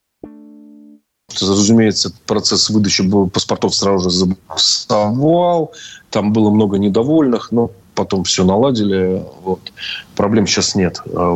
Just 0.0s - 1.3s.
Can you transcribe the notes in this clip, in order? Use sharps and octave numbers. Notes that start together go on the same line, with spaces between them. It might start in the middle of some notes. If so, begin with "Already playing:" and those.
A3 D4